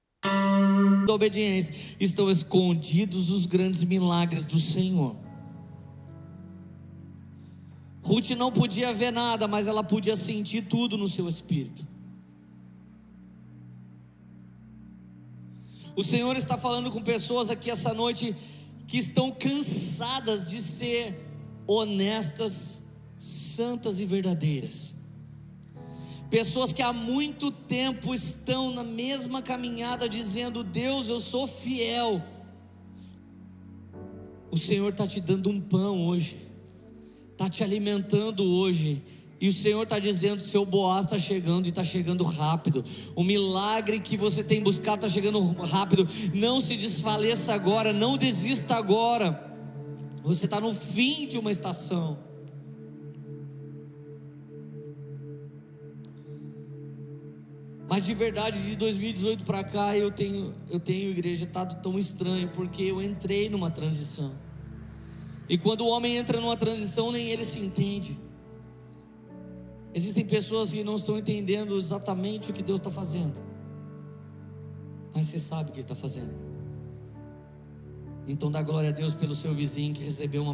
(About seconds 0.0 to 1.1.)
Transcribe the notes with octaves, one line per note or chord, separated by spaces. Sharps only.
G3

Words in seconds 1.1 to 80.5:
da obediência estão escondidos os grandes milagres do Senhor. Ruth não podia ver nada, mas ela podia sentir tudo no seu espírito. O Senhor está falando com pessoas aqui essa noite que estão cansadas de ser honestas, santas e verdadeiras. Pessoas que há muito tempo estão na mesma caminhada, dizendo: Deus, eu sou fiel. O Senhor está te dando um pão hoje, está te alimentando hoje. E o Senhor está dizendo: seu Boaz está chegando e está chegando rápido. O milagre que você tem buscado está chegando rápido. Não se desfaleça agora, não desista agora. Você está no fim de uma estação. Mas de verdade, de 2018 para cá, eu tenho, eu tenho igreja estado tão estranho, porque eu entrei numa transição. E quando o homem entra numa transição, nem ele se entende. Existem pessoas que não estão entendendo exatamente o que Deus está fazendo, mas você sabe o que está fazendo. Então dá glória a Deus pelo seu vizinho que recebeu uma